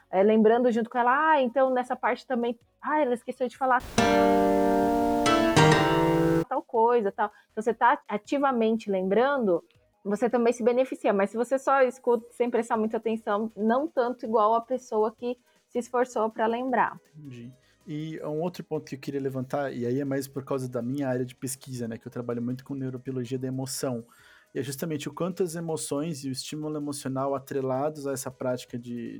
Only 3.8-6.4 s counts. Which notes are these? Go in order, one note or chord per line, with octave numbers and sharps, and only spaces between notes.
G3 A#3 D4
A3 E4
D#3 G3 A#3 A#5
D3 E3 G4 A#5